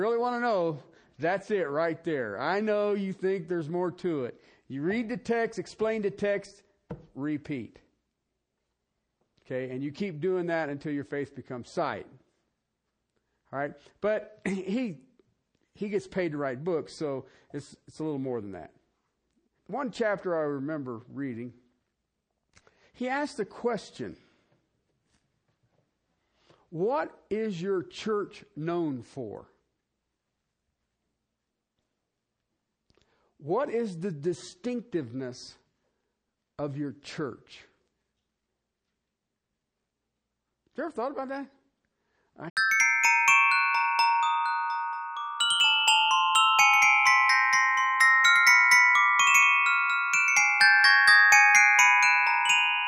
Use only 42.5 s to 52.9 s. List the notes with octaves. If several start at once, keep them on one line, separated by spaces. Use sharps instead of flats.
E6 G6 A6
C#7
A#5 C7 D7
A#5 C#7 D#7
C#6 D7 E7
F#6
A#5
A#5
D#6
F#6
A#5
A#5
D6
F6 F#7
G7
A5 E7 F#7
A5 F7 G7
C6
E6 F7 G7
G#5 C#7 D#7
C#7
G#5 C7 D7
C6 B6 C#7
G6 A#6 C7
C6 A#6 C7
C6
E6 A#6 C7
F6 C#7
C7
B5 B6 C#7
B5 B6 C#7
D6
C#6 D#7
E7
C#7 D#7
C#6
F6
F6
F#6 D7 E7
C#7
G#5 C7 D7
G#5 G6 A6
C#6 G#6 A#6
D#6 G#6 A#6
G#5 C#7 D#7
F#6 C7 D7
B5 C#7 D#7
F#6 D7 E7
A#5
F#7
A#5 D#7 F7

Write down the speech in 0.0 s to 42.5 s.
really want to know, that's it right there. I know you think there's more to it. You read the text, explain the text, repeat. Okay, and you keep doing that until your faith becomes sight. All right, but he he gets paid to write books, so it's it's a little more than that. One chapter I remember reading, he asked a question. What is your church known for? What is the distinctiveness of your church? Have you ever thought about that? I